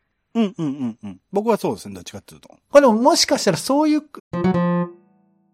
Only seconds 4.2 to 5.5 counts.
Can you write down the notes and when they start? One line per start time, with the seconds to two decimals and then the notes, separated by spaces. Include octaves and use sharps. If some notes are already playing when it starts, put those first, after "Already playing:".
4.33 F3
4.44 F#3
4.54 F3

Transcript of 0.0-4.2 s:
うんうんうんうん。僕はそうですね、どっちかっていうと。これでももしかしたらそういう、